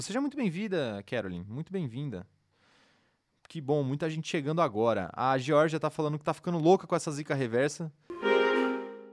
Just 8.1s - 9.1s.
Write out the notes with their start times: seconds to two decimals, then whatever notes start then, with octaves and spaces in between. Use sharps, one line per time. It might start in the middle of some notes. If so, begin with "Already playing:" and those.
Already playing: F4
8.22 G#3 C4 G4 A#4
8.54 C4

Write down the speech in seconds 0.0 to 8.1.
Seja muito bem-vinda, Carolyn. Muito bem-vinda. Que bom, muita gente chegando agora. A Georgia tá falando que tá ficando louca com essa zica reversa.